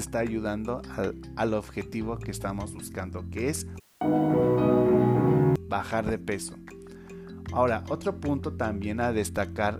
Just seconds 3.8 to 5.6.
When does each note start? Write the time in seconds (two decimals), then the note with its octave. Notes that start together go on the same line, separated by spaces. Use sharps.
4.01 G#1 G#2 D#3 B3 F#5
4.30 B1 B2 B3
4.58 B1 B2 G#3 B3 D#5
4.86 B1 B2 G#3
5.15 D#2 C#3 F#3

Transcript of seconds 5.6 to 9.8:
bajar de peso. Ahora, otro punto también a destacar